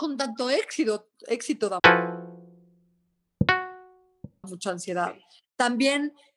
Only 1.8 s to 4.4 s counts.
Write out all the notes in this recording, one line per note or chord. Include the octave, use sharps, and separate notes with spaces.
F3 E4 F#4 A4 B4 G#5
F#4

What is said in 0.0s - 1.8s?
con tanto éxito, éxito da